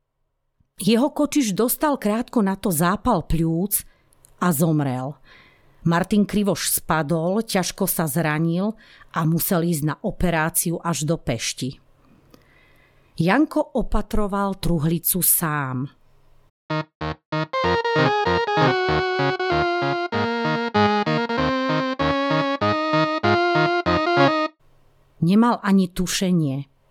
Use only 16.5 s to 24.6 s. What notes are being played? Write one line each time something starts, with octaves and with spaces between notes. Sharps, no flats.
D#3
D#2
D#3
C5
F2 A#4
A#4
C3 D#3
G#4
F2 A#4
G#4
C3 D#3
F#4
D#2
C#3
F#4
D#2 F4
C#3
G#2 A#3
D#3
G#2 G#3
D#3 A#3
A#3
D#2 C4
D#3
D#2 C#4
D#3
G#2 D#4
D#3
G#2 F4
D#3
F2 D#4
F4
C#3 C#4
D#4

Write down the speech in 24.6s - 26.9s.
Nemal ani tušenie,